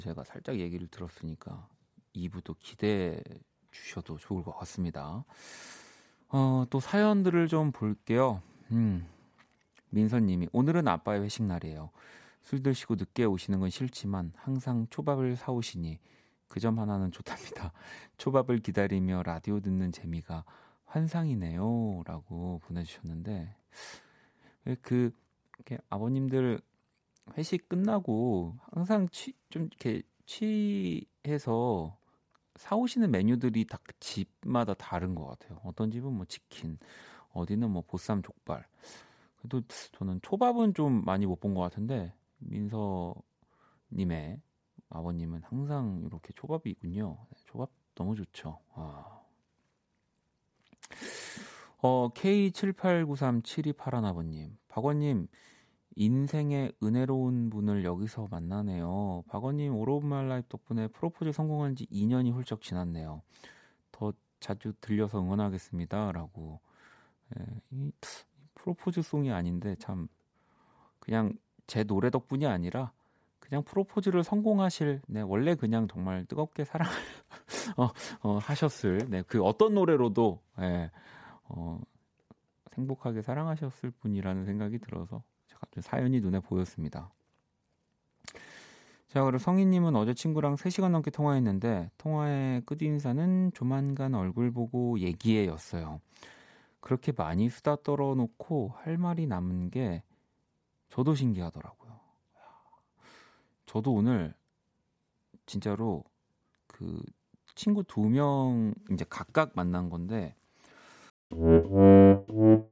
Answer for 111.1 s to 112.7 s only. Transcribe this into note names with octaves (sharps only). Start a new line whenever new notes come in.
E2
G2
A2